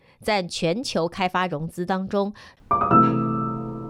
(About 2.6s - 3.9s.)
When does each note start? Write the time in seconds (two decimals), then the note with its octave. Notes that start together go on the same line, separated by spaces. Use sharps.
2.71 D6
2.81 D#6
2.91 C3 E3 A3 E6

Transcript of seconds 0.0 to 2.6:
在全球开发融资当中，